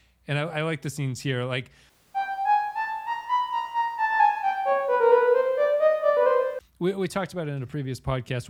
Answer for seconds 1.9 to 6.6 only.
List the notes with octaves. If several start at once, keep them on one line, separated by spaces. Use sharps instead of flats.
G5
G#5
A5
A#5
B5
A#5
A#5
A5
A5
G#5
G5
C#5
B4
A#4
B4
C5
D5
D#5
D5
B4
C5